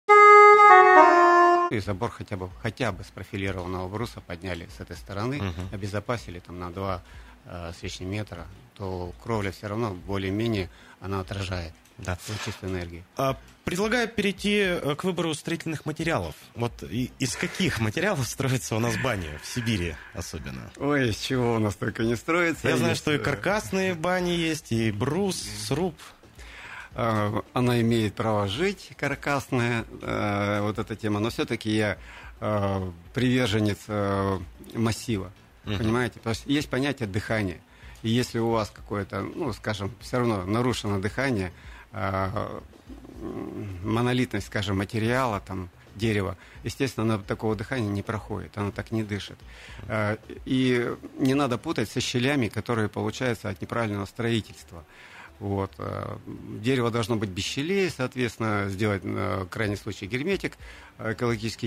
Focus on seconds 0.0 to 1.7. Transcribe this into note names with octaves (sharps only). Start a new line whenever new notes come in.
G#4
G#4
F#4
F#4
D#4
F4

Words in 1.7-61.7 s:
и забор хотя бы, хотя бы с профилированного бруса подняли с этой стороны, угу. обезопасили там на 2 э, с метра, то кровля все равно более-менее она отражает да. чистой энергии. А, предлагаю перейти э, к выбору строительных материалов. Вот из каких материалов строится у нас баня в Сибири особенно? Ой, из чего у нас только не строится. Я есть... знаю, что и э, каркасные бани есть, и брус, сруб. А, она имеет право жить, каркасная, э, вот эта тема, но все-таки я приверженец массива, угу. понимаете? Потому что есть понятие дыхания. И если у вас какое-то, ну, скажем, все равно нарушено дыхание, монолитность, скажем, материала, там, дерева, естественно, оно такого дыхания не проходит, оно так не дышит. Э, и не надо путать со щелями, которые получаются от неправильного строительства. Вот. Э, дерево должно быть без щелей, соответственно, сделать на крайний случай герметик экологически